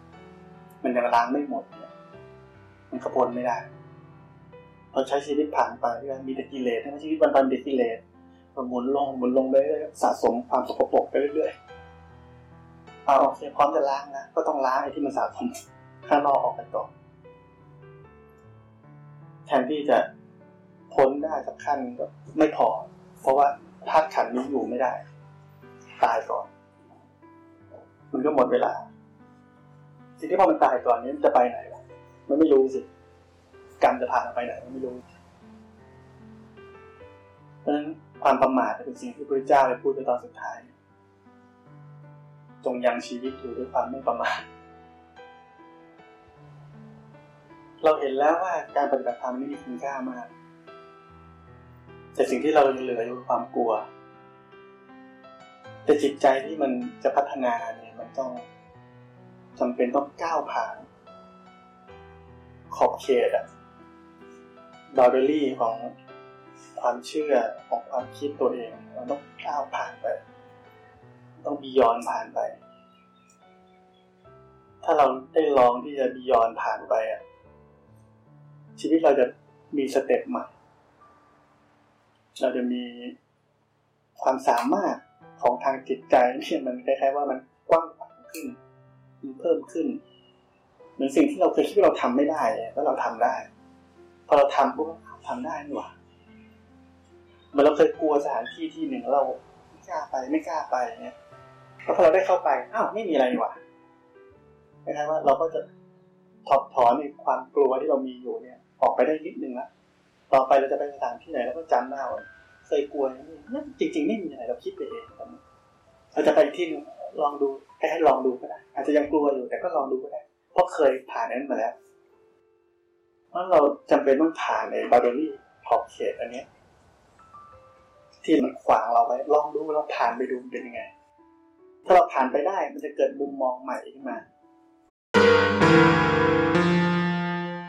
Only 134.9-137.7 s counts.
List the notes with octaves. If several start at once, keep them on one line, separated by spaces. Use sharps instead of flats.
G2 G#3 A#4 B4
D2 G2 E3 A#4 B5 F6
F3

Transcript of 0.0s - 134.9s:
มันยังล้างไม่หมดเนี่ยมันขบวนไม่ได้เราใช้ชีวิตผ่านไปก็มีแต่กิเลสทั้งชีวิตวันวันเด็กกิเลสมันหมุนลงหมุนลงไปเรื่อยสะสมความสกปรกไปเรื่อยๆเอาโอเคพร้อมจะล้างนะก็ต้องล้างไอ้ที่มันสะสมข้างนอกออกไปก่อนแทนที่จะพ้นได้สักขั้นก็ไม่พอเพราะว่าธาตุขันนี้อยู่ไม่ได้ตายก่อนมันก็หมดเวลาสิ่งที่พอมันตายก่อนนี้มันจะไปไหนล่ะมันไม่รู้สิกรรมจะพาไปไหนมันไม่รู้เพราะฉะนั้นความประมาทเป็นสิ่งที่พระเจ้าได้พูดในตอนสุดท้ายจงยังชีวิตอยู่ด้วยความไม่ประมาทเราเห็นแล้วว่าการปฏิบัติธรรมนี่มีคุณค่ามากแต่สิ่งที่เราเหลืออยู่ความกลัวแต่จิตใจที่มันจะพัฒนาเนี่ยมันต้องจำเป็นต้องก้าวผ่านขอบเขตอะบาร์เบอรี่ของความเชื่อของความคิดตัวเองเราต้องก้าวผ่านไปต้องบียอนผ่านไปถ้าเราได้ลองที่จะบียอนผ่านไปอะชีวิตเราจะมีสเต็ปใหม่เราจะมีความสามารถของทางจิตใจเนี่ยมันคล้ายๆว่ามันกว้างขวางขึ้นมันเพิ่มขึ้นเหมือนสิ่งที่เราเคยคิดว่าเราทำไม่ได้แล้วเราทำได้พอเราทำปุ๊บทำได้นี่หว่าเหมื่อเราเคยกลัวสถานที่ที่หนึ่งเราไม่กล้าไปไม่กล้าไปเนี่ยพอเราได้เข้าไปอ้าวไม่มีอะไรหว่าคล้ายๆว่าเราก็จะถอดถอนในความกลัวที่เรามีอยู่เนี่ย ออกไปได้นิดนึงละต่อไปเราจะไปสถานที่ไหนแล้วก็จำได้ว่าเคยกลัวนี่จริง ๆ ไม่มีอะไรเราคิดไปเองเราจะไปที่ลองดูให้ลองดูก็ได้อาจจะยังกลัวอยู่แต่ก็ลองดูก็ได้เพราะเคยผ่านนั้นมาแล้วเพราะเราจำเป็นต้องผ่านในบาร์เดอรี่ขอบเขตอันนี้ที่มันขวางเราไว้ ลองดูเราผ่านไปดูเป็นยังไงถ้าเราผ่านไปได้มันจะเกิดมุมมองใหม่ขึ้นมา